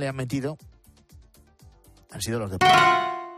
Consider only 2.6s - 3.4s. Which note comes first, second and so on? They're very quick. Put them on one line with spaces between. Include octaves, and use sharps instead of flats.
F#4 G5 E5 F4 F#5